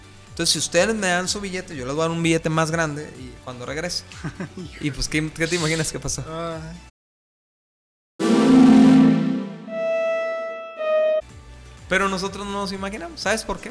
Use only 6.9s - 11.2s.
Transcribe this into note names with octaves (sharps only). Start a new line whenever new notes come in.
E3 G3 A3 A#3 C4
E5
D#5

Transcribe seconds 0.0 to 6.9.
Entonces, si ustedes me dan su billete, yo les voy a dar un billete más grande y cuando regrese. y pues, ¿qué, te imaginas que pasó?